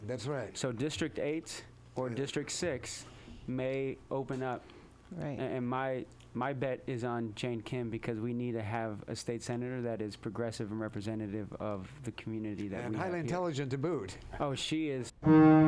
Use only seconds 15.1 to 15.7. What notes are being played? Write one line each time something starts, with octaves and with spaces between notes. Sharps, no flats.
D#3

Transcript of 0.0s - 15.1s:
That's right. So District 8 or District 6 may open up. Right. A- And my my bet is on Jane Kim because we need to have a state senator that is progressive and representative of the community that and we have highly here. intelligent to boot. Oh, she is.